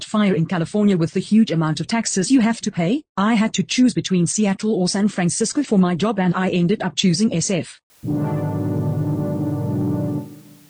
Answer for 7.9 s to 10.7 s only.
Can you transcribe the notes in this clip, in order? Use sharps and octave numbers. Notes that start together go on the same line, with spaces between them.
G#2 B2 D3 D#3 F#3 D4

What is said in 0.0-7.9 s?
Fire in California with the huge amount of taxes you have to pay? I had to choose between Seattle or San Francisco for my job and I ended up choosing SF.